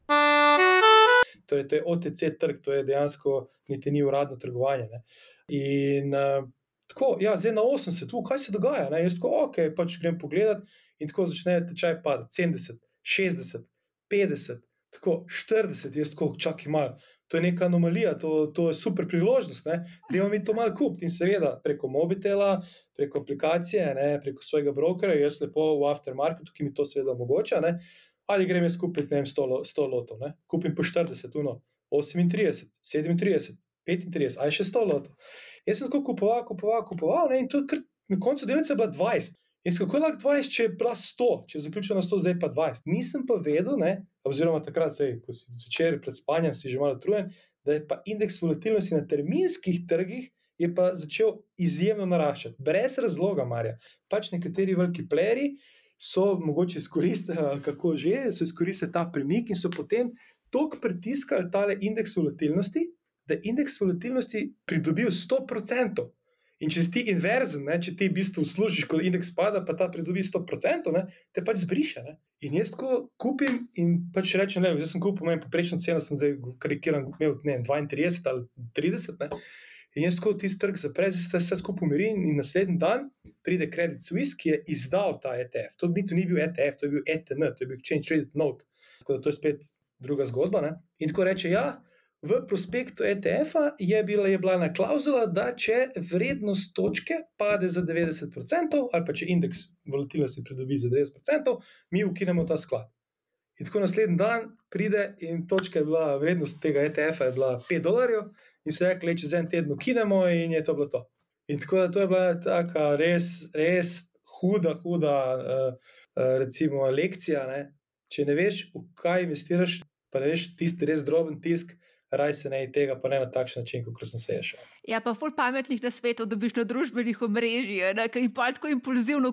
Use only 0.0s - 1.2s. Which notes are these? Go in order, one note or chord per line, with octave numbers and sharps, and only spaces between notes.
D4
F#4
A4
B4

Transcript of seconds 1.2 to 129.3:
Torej, to je OTC trg, to je dejansko niti ni uradno trgovanje. Ne. In uh, Tako, ja, zdaj na 80, tu, kaj se dogaja? Ne? Jaz tako, ok, pač grem pogledat in tako začne tečaj padati 70, 60, 50, tako 40, jaz tako čakaj malo. To je neka anomalija, to, to je super priložnost, da imamo mi to malo kupiti in seveda preko mobitela, preko aplikacije, ne, preko svojega brokera, jaz lepo v aftermarketu, ki mi to seveda omogoča, ne, ali grem jaz kupiti ne vem, 100, 100 lotov, ne, kupim po 40, uno, 38, 37, 35, aj še 100 lotov. Jaz sem tako kupoval, kupoval, kupoval, ne, in to je na koncu delnice bila 20. In kako lahko 20, če je bila 100, če je zaključena 100, zdaj pa 20. Nisem pa vedel, ne, oziroma takrat, sej, ko si zvečer pred spanjem, si že malo utrujen, da je pa indeks volatilnosti na terminskih trgih. Je pa začel izjemno naraščati, brez razloga, Marja. Pač nekateri veliki pleri so mogoče izkoristili, kako že, so izkoristili ta premik in so potem toliko pritiskali tale indeks volatilnosti, da indeks volatilnosti pridobijo 100%. In če ti inverzen, ne, če ti v bistvu služiš, ko indeks pada, pa ta pridobi 100%, ne, te pač zbriše. Ne. In jaz tako kupim in pač rečem, da sem kupil, imam poprečno ceno, sem zdaj karikiran, imel ne, 32 ali 30. Ne. In jaz tako tisti trg zaprem, se vse skupaj umirim, in naslednji dan pride Credit Suisse, ki je izdal ta ETF. To ni, to ni bil ETF, to je bil ETN, to je bil Exchange Traded Note. Tako da to je spet druga zgodba. Ne. In tako reče, ja v prospektu ETF-a je bila, je bila ena klauzula, da če vrednost točke pade za 90%, ali pa če indeks volatilnosti pridobi za 90%, mi ukinemo ta sklad. In tako naslednji dan pride in točka je bila, vrednost tega ETF-a je bila 5 dolarjev, in se rekli, čez en teden ukinemo, in je to bilo to. In tako da to je bila taka res, res huda, huda, uh, uh, recimo, lekcija. Ne? Če ne veš, v kaj investiraš, pa ne veš tisti res droben tisk, raj se ne tega, pa ne na takšen način, kot sem se ješel. Ja, pa ful pametnih na svetu dobiš na družbenih omrežjih, ki jih pa tako impulzivno